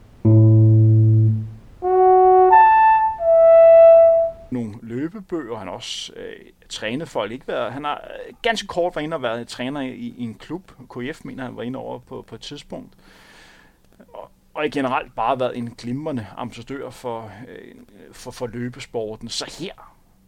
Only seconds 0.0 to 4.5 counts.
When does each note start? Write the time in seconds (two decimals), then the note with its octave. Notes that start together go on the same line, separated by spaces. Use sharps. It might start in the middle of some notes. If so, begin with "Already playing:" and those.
0.25 A2
1.83 F#4
2.51 A5
3.21 E5